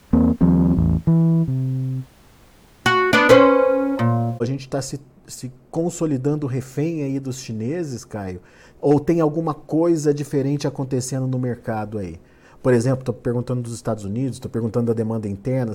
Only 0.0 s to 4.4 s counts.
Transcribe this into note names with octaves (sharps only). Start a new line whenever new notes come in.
E2 A#3 C4
D#2 F3 G3 C4
A1 E2
E3
C3
F#4
B3 D4
C#4 B4 C5
A#2